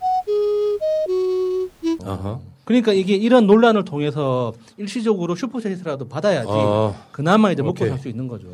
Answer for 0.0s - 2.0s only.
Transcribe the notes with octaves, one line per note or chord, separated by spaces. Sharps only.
F#5
G#4
D#5
F#4
E4